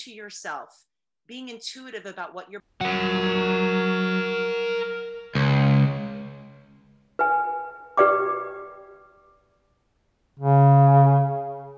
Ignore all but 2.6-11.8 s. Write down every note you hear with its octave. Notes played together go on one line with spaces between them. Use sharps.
F#3 A#4 F#5
C#2
B4 G#5
G4 B4 D5 G5 D6
C#3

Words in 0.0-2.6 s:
to yourself, being intuitive about what your